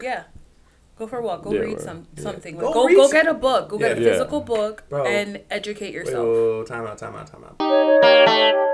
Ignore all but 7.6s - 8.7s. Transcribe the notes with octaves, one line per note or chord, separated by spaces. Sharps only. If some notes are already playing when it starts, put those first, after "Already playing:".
Already playing: D#4 G4
C#5
C#5
A#3 G4
G4
A3
C#5
G4